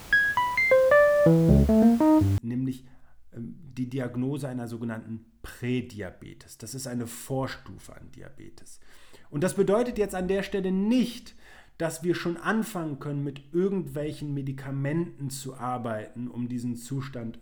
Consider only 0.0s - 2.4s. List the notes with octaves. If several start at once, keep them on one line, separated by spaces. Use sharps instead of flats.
G#6
B5
C7
C5
D5
E3
C#2
A3
A#3
D#4
G2